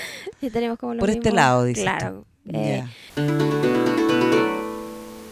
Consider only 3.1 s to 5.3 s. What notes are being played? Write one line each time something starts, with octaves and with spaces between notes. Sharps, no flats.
D3 D4
E4
A3 D4 F#4
E4 A4
B2 D4 F#4
E4
A3 D4 F#4
E4 A4
B2 F#4 B4
F#4 B4
F#3 A3 A4 D5